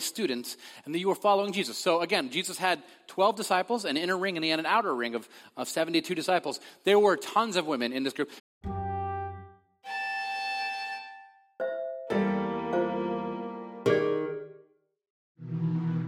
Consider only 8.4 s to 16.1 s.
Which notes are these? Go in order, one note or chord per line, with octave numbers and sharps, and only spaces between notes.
F#2 F#3 G4
G5 A5
C5 E5
E2 G3 A#3 A4
F4 C5 F5
D#3 G4 G#4 D5
B2 D#3 E3